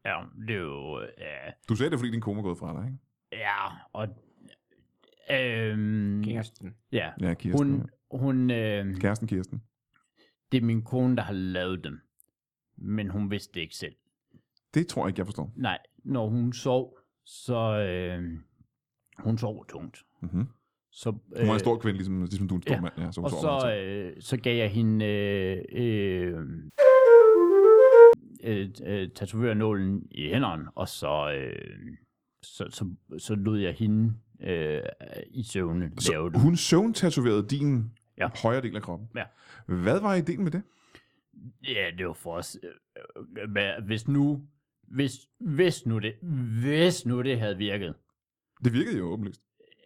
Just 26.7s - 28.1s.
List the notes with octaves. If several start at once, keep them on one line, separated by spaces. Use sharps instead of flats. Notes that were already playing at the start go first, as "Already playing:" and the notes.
D5
C5
A#4
A4
F4
G4
A4
C5
A#4